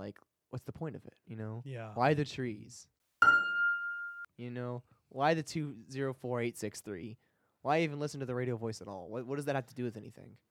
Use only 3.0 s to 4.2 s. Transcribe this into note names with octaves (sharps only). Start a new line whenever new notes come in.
F6